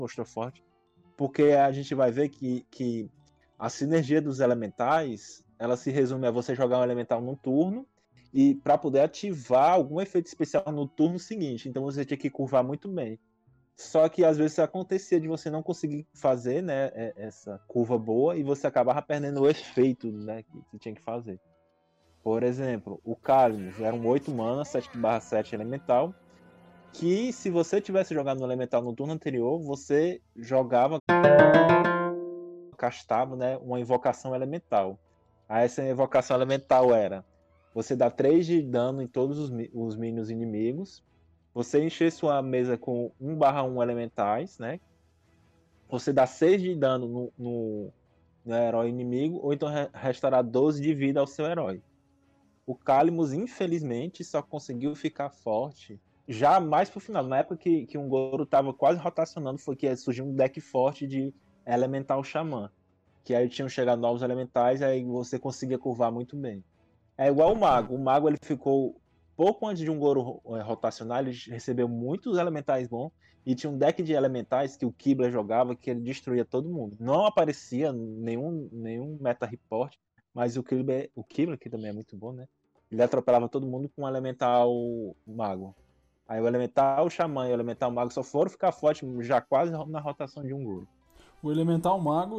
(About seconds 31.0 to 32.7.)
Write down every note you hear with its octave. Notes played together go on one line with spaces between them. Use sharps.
F3 F4
D3 D4
D#3 D#4
E3 E4
F3 F4
F3 F4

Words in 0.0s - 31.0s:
mostrou forte. Porque a gente vai ver que, que a sinergia dos elementais, ela se resume a você jogar um elemental num turno e para poder ativar algum efeito especial no turno seguinte. Então você tinha que curvar muito bem. Só que às vezes acontecia de você não conseguir fazer né, é, essa curva boa e você acabava perdendo o efeito né, que, tinha que fazer. Por exemplo, o Kalimus era um 8 mana, 7/7 elemental, que se você tivesse jogado no elemental no turno anterior, você jogava,